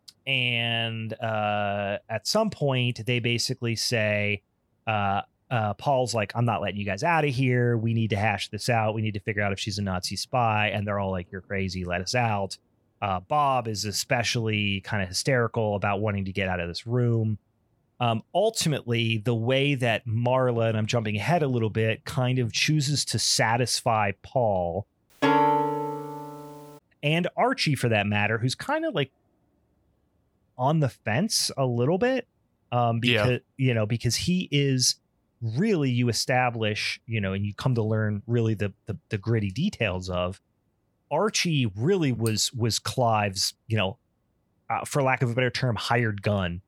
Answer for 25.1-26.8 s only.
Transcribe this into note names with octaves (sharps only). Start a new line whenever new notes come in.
D3 C#4 A4 A#4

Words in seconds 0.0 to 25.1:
and uh, at some point, they basically say, uh, uh, Paul's like, I'm not letting you guys out of here. We need to hash this out. We need to figure out if she's a Nazi spy. And they're all like, You're crazy. Let us out. Uh, Bob is especially kind of hysterical about wanting to get out of this room. Um, ultimately, the way that Marla, and I'm jumping ahead a little bit, kind of chooses to satisfy Paul